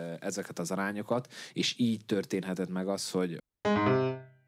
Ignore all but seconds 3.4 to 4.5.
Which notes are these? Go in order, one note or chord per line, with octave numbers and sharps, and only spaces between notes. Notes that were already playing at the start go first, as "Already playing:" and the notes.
G#3
G#2
C3